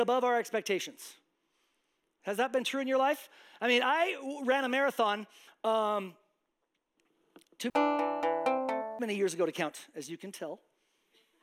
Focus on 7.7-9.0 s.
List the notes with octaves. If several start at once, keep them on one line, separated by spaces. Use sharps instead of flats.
E3 D4
E3
E3
C4
A3